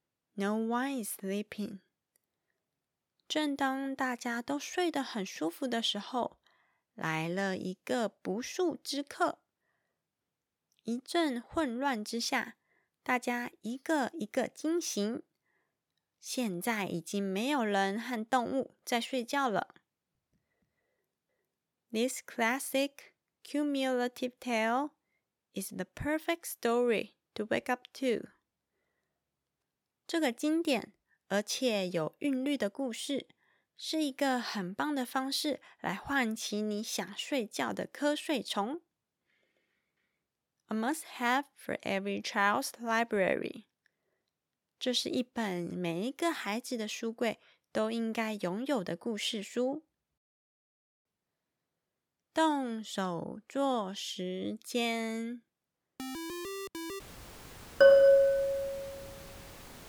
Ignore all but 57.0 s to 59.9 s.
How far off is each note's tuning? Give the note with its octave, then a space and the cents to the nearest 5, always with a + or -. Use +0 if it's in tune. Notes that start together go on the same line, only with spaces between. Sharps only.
C#5 -15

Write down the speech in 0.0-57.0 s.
no one is sleeping. 正当大家都睡得很舒服的时候，来了一个不速之客。一阵混乱之下，大家一个一个惊醒。现在已经没有人和动物在睡觉了。This classic cumulative tale is the perfect story to wake up to。这个经典而且有韵律的故事，是一个很棒的方式来唤起你想睡觉的瞌睡虫。A must-have for every child's library。这是一本每一个孩子的书柜都应该拥有的故事书。动手做时间。